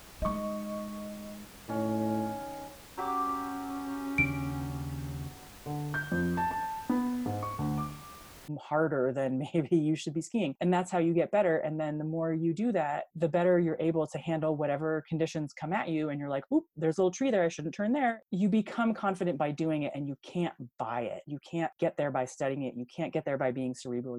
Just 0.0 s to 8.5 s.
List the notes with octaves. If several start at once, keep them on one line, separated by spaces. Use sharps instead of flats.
G#3 D#4 D#5 C#6
A2 D#3 C#4
F#3 C#4 G4 D6
D#2 C#3 D4 D7
D3
G6
F2
A5
A5
B3
G#2
C#6
D2
D6